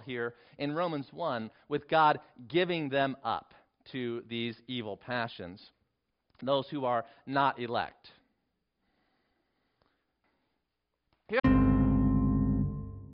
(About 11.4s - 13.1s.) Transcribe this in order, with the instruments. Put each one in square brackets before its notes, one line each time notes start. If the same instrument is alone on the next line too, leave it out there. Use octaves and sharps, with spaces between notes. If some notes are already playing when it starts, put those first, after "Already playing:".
[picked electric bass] G1 C#2 C4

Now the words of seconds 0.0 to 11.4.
here in Romans 1 with God giving them up to these evil passions, those who are not elect. Here